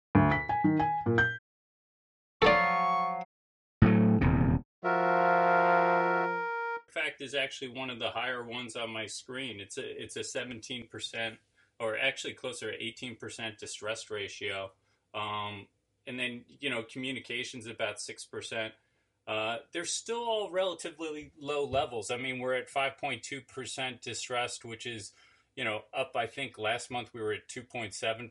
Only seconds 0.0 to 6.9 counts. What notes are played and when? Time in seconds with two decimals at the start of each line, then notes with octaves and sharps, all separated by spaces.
0.15 D2
0.31 B6
0.49 G#5
0.64 D#3
0.79 G#5
1.06 A#2
1.18 G6
2.42 F3 F#3 F4 A4 D5 C#6
3.82 A2 F#3 A3
4.21 D#1 E2 C3
4.84 F3 F4 F#4 A#4 E5